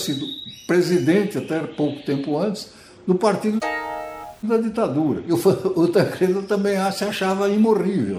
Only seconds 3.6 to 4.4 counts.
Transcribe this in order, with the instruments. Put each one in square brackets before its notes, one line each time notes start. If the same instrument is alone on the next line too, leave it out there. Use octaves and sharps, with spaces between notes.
[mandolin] D#4 A4 A#4 [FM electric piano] D#5 F5 G#5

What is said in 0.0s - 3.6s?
sido presidente até pouco tempo antes do partido